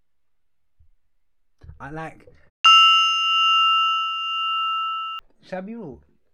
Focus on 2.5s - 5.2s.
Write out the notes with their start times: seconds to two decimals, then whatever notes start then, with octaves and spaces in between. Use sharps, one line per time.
2.65 E6 F7